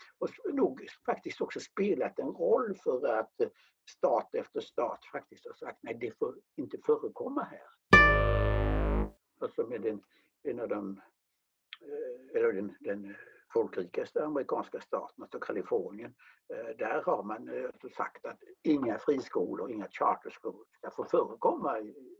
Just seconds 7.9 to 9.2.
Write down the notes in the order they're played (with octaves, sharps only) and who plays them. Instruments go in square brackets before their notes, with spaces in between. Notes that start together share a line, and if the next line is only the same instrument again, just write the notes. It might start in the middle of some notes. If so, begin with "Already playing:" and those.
[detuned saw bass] G#1 [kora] D5